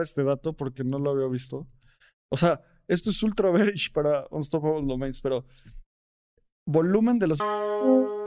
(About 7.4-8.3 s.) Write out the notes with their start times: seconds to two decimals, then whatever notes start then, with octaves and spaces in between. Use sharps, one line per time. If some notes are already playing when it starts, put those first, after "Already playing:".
Already playing: G#3
7.84 C4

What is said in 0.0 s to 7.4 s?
este dato porque no lo había visto. O sea, esto es ultra bearish para Unstoppable Domains, pero volumen de los